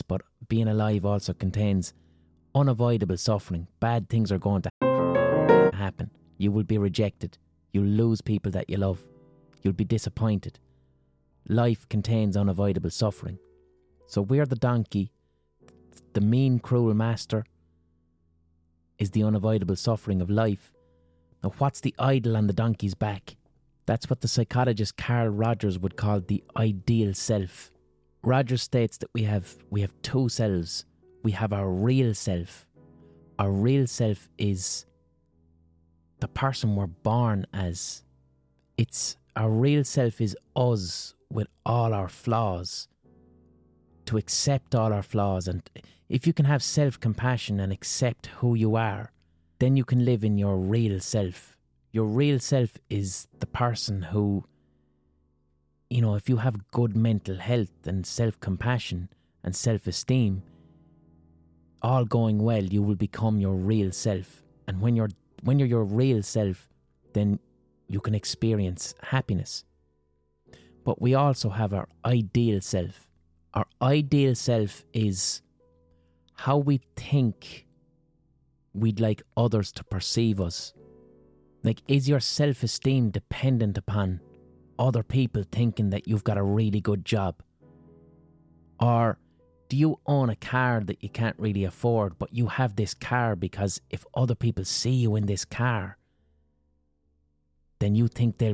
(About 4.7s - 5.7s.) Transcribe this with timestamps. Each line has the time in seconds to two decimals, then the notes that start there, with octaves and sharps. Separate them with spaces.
4.82 C3 C5
4.98 F2
5.15 F2 C#5
5.32 D#3
5.49 F#3 A#4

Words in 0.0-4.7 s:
but being alive also contains unavoidable suffering. Bad things are going to